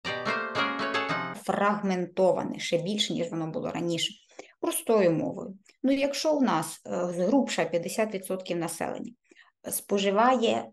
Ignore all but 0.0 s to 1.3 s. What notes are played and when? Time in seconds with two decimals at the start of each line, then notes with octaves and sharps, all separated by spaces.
0.05 B2 G4 D5 A#5
0.25 A3 A#3 F4 C5
0.55 G#3 A#3 C#4 F#4 G#4 A#4
0.79 A3 B4 C#5
0.94 G#4 A4 C#5 F#5 A5
1.09 C3 F3 D#4 F#5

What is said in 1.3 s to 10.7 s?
фрагментоване ще більше, ніж воно було раніше, простою мовою. Ну, якщо у нас е, грубша 50% населення споживає